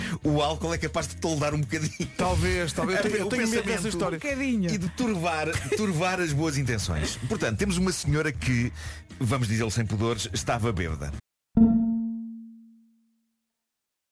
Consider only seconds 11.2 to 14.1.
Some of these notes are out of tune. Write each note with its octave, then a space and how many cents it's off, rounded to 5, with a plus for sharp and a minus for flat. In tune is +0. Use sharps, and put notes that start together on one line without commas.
A#3 -45